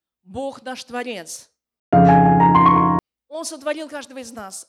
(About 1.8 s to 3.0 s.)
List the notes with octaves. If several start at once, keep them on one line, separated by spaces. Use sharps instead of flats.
F2 C#3 F3 F5
G#5
G#5
A#5
C6
C#6
C6